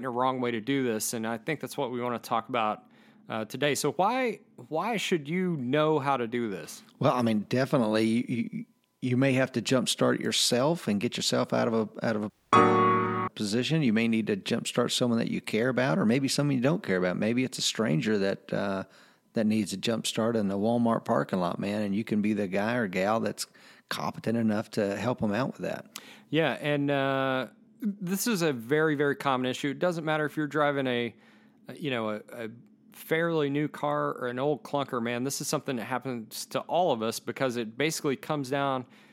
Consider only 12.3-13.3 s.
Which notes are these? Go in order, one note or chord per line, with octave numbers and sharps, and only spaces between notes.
A2 F#3 A#3 D4 C#6 D#6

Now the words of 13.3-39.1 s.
position. You may need to jumpstart someone that you care about, or maybe someone you don't care about. Maybe it's a stranger that uh, that needs a jumpstart in the Walmart parking lot, man, and you can be the guy or gal that's competent enough to help them out with that. Yeah, and uh, this is a very very common issue. It doesn't matter if you're driving a you know a, a fairly new car or an old clunker, man. This is something that happens to all of us because it basically comes down